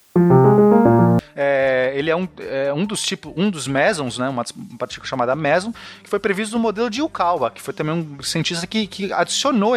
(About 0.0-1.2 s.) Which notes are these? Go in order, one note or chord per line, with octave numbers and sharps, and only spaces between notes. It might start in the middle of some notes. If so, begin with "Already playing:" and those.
F3
C3
G#3
G#3
A#3
A#2
F3